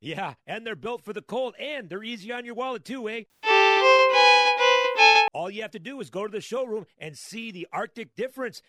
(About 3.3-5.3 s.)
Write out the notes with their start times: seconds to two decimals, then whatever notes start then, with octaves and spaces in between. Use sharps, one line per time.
3.44 G4 A4
3.82 C5
4.11 B4 G#5
4.58 B4 C5
4.97 A4 G#5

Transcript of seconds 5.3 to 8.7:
All you have to do is go to the showroom and see the Arctic difference.